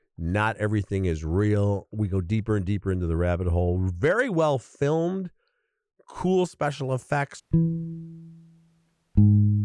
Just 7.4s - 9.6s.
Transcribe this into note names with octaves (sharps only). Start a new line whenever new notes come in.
E3
G#2